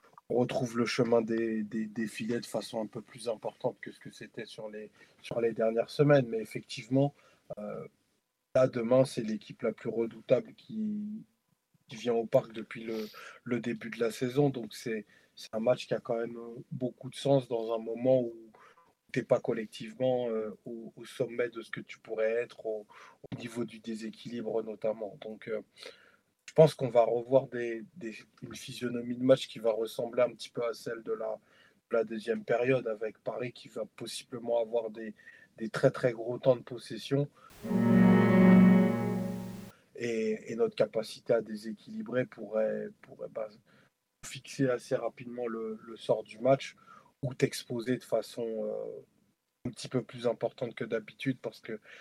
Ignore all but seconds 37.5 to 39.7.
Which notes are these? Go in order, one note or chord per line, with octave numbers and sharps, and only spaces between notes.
A#2 F#3 G#3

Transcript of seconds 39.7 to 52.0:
et, notre capacité à déséquilibrer pourrait, bah, fixer assez rapidement le, le sort du match ou t'exposer de façon euh, un petit peu plus importante que d'habitude parce que